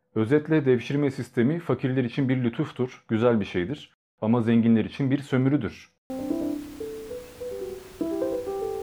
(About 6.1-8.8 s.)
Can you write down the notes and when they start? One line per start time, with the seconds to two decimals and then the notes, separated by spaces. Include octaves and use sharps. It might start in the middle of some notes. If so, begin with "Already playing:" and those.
Already playing: C4
6.19 D4
6.30 E4
6.41 D4
6.80 A4
7.10 B4
7.40 B4
7.51 G4
7.61 F#4
8.01 E4
8.11 G4
8.21 C5
8.32 B4
8.46 G4
8.61 A4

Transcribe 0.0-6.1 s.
Özetle devşirme sistemi fakirler için bir lütuftur, güzel bir şeydir ama zenginler için bir sömürüdür.